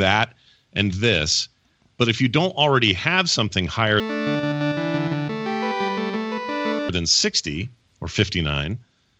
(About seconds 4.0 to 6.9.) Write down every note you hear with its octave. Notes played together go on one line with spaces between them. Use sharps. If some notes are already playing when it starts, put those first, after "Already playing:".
Already playing: A3
D4
D3
D3
D4
E3
D3
D3
A3
G4
B4
G3
A3
A3
B4
D4
A3